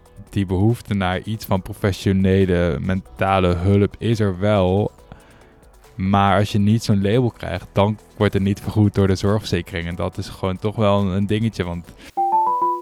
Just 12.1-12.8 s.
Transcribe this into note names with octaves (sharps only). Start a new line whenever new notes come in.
F4 G5
D5 A5
B4 B5
F4 B5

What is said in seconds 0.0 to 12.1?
die behoefte naar iets van professionele mentale hulp is er wel. Maar als je niet zo'n label krijgt, dan wordt het niet vergoed door de zorgverzekering. En dat is gewoon toch wel een, dingetje, want